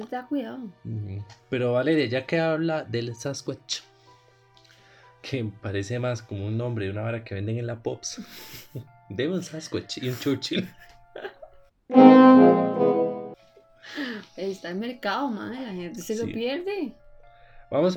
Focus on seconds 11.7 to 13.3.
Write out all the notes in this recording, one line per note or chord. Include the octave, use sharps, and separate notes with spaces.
D#3 G#3 B3 C4
A#2 F3 G#3
C3 E3 G#3 B3